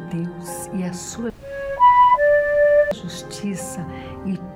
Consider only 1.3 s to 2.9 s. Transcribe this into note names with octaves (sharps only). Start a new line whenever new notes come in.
C#5
B5
D5